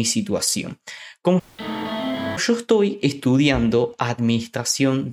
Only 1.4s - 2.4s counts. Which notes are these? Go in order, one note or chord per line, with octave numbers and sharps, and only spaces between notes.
A3 D#4
A3 E5
C4
G2 E4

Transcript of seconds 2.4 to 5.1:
yo estoy estudiando administración